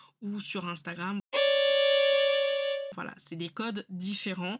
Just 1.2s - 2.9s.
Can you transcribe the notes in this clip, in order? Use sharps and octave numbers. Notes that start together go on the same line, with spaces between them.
C#5 D5